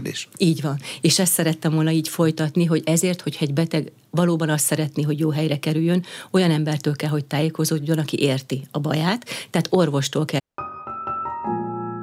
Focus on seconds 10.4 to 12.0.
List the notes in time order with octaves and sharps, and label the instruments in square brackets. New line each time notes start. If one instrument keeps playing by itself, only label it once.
[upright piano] D#6
E6
E6
A#5
A#2 F3 G#3 G#5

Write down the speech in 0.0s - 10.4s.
kérdés. Így van. És ezt szerettem volna így folytatni, hogy ezért, hogy egy beteg valóban azt szeretné, hogy jó helyre kerüljön, olyan embertől kell, hogy tájékozódjon, aki érti a baját, tehát orvostól kell